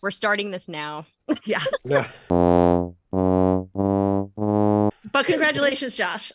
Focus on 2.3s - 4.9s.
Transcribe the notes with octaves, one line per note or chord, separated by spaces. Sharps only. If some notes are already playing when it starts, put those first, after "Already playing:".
Already playing: F2
F#2
G2
G#2